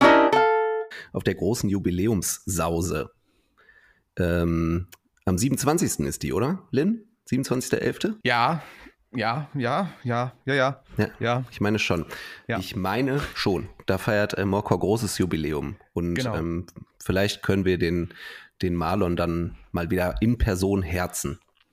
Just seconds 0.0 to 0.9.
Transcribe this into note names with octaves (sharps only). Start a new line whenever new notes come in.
C#4 D4 E4 G4 A#4 D#5
A4 F5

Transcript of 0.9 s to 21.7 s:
auf der großen Jubiläumssause. Ähm, am 27. ist die, oder, Lynn? 27.11.? Ja, ja, ja, ja, ja, ja. Ja, Ja. ich meine schon. Ja. Ich meine schon. Da feiert äh, Morcor großes Jubiläum. Und Genau. ähm, vielleicht können wir den, den Marlon dann mal wieder in Person herzen.